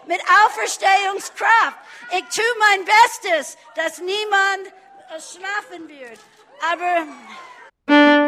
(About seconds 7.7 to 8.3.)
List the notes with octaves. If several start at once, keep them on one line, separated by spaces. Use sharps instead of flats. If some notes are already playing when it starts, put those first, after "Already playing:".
D4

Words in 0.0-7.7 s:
Mit Auferstehungskraft. Ich tue mein Bestes, dass niemand schlafen wird. Aber